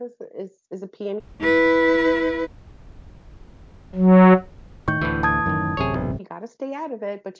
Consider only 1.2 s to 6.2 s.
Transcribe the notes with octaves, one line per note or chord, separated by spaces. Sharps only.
E4 B4
F#3
A2 D#3 C#6 G6
D2 A2 E3
A5 D#6 G#6
F#2 D3 D#3
A1 F#2 C3 G#4 C#5
B1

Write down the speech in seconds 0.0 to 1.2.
As, as, as a PM,